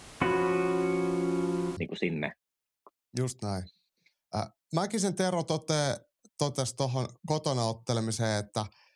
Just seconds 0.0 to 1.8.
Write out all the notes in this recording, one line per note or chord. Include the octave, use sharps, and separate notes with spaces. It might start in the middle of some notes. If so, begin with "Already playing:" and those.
F3 C#4 F#4 B4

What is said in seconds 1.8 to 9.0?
niin kuin sinne. Just näin. Äh, Mäkisen Tero tote, totesi tuohon kotona ottelemiseen, että